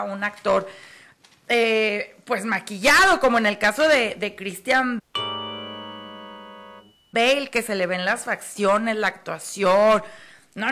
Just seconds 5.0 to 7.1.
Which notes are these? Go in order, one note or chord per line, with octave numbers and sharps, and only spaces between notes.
G#2 G3 A3 D#4 B4 C#5 D6 F#7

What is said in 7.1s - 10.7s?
Bale, que se le ven las facciones, la actuación. No,